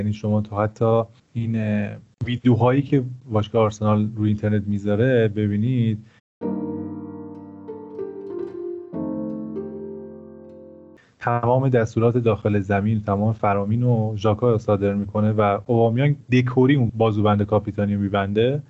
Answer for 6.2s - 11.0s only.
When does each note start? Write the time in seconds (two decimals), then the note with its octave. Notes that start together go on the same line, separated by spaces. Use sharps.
6.41 G2 D#3 A#3 A#4
7.68 A4
7.98 G4
8.30 F4
8.39 G4
8.47 F4
8.93 F2 D#3 A3 C4
9.56 G4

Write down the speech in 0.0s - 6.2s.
یعنی شما تو حتی این ویدیوهایی که باشگاه آرسنال روی اینترنت می‌ذاره ببینید